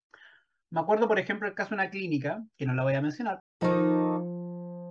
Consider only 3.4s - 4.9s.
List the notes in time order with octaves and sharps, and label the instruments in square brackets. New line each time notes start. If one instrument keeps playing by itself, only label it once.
[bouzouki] D#3 A#3 D#4 A4 [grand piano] F3